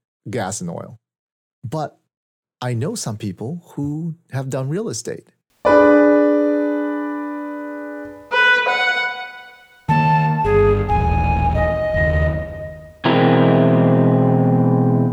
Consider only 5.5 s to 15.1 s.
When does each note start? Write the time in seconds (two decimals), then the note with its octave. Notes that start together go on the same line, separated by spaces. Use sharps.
5.65 D4 G#4 B4 D5
8.33 B4
8.69 F#5
9.89 D#3 A#3 A5
10.44 G1 G#4
10.89 D#1 A1 G#5
11.55 D#5
11.94 F#1 D#2
13.05 B2 E3 G#3 C4 E4 A#4